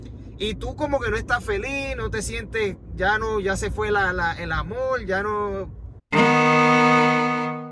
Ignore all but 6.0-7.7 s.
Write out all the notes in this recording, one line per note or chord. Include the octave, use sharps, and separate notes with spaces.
D#3 B3